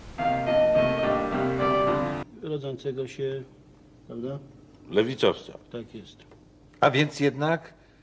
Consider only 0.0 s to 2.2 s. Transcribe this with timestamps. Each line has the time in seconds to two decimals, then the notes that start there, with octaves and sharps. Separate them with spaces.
0.18 C3 D#3 A#3 D#4 F5
0.46 G2 F3 A#3 D#5
0.75 C3 D#3 A3 D#5
1.03 A2 G3 A#3 D4
1.31 C2 C3 G3 A#3
1.59 D2 C3 G3 D5
1.87 F2 D3 F3